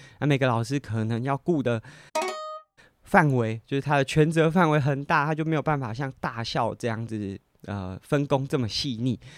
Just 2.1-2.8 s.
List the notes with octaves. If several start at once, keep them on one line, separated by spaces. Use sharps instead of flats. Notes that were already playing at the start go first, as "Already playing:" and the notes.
D#4
F#4
D#5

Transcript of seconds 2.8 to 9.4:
范围，就是他的权责范围很大，他就没有办法像大校这样子，呃，分工这么细腻。